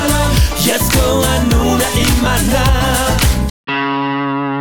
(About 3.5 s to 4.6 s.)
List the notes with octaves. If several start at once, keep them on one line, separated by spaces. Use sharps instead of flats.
C#3